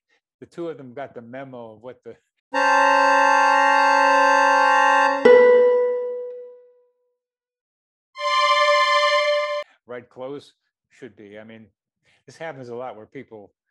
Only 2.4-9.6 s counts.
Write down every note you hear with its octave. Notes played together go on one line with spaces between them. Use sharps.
C#4 C5 A5 A#5
B4
D5 C6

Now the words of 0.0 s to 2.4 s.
the two of them got the memo of what the